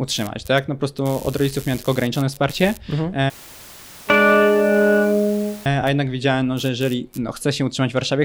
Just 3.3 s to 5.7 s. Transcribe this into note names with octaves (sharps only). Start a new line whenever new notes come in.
G#3 D4 D5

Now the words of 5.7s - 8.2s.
a jednak wiedziałem, no, że jeżeli no, chcę się utrzymać w Warszawie,